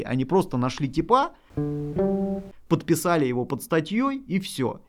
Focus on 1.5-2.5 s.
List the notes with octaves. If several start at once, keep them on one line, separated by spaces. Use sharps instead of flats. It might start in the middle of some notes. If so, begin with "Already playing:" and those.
D3
F#3 G3